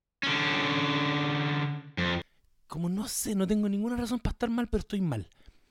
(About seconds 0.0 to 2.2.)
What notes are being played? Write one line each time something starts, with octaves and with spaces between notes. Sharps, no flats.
D3 C#4
F2